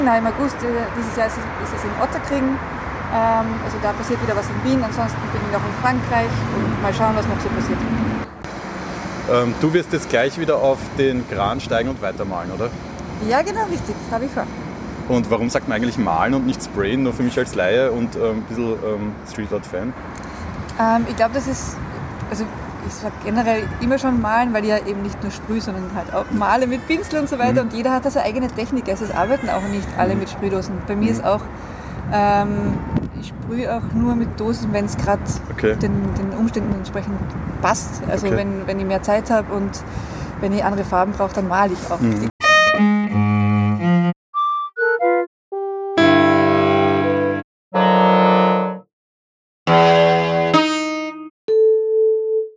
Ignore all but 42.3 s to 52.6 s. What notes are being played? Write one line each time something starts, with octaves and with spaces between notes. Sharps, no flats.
D#5
G#3
G#2
F3
D6
A4 A#4 F#6
F4 B4 F5
G4
G2 D3 E4
B4
A#2 D3 D#3 F3 F#3
E2
D#4
A4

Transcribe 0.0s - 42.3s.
Genau, im August äh, dieses Jahr ist es in Otterkring. Ähm, also da passiert wieder was in Wien. Ansonsten bin ich noch in Frankreich und mal schauen, was noch so passiert. Ähm, du wirst jetzt gleich wieder auf den Kran steigen und weitermalen, oder? Ja, genau, richtig. Habe ich vor. Und warum sagt man eigentlich malen und nicht sprayen? Nur für mich als Laie und ähm, ein bisschen ähm, Street Art Fan? Ähm, ich glaube, das ist, also ich sage generell immer schon malen, weil ich ja eben nicht nur sprühe, sondern halt auch male mit Pinsel und so weiter. Mhm. Und jeder hat da seine eigene Technik. Also es arbeiten auch nicht alle mhm. mit Sprühdosen. Bei mir mhm. ist auch, ähm, ich sprühe auch nur mit Dosen, wenn es gerade okay. den, den, Umständen entsprechend passt. Also okay. wenn, wenn ich mehr Zeit habe und wenn ich andere Farben brauche, dann male ich auch mhm.